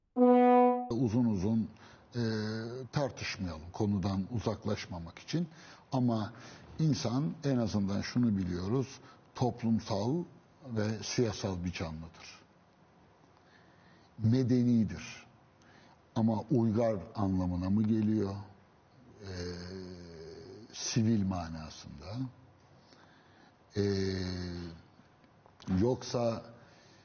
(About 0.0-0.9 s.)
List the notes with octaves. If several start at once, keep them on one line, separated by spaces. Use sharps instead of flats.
B3